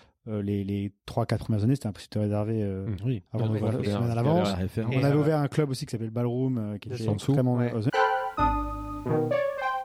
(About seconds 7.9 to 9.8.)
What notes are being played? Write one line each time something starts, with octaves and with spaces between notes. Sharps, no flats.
A4 C5 G5 B5 F6 F#6
G#1 D4 D#6
B2 D#3
C#5 D5
C5 G5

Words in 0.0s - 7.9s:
euh, les les trois quatre premières années c'était impossible de réserver euh, Mhm. Oui. avant ouais, semaine à l'avance on avait ouvert un club aussi qui s'appelle Ballroom, euh, qui était extrêmement Ouais.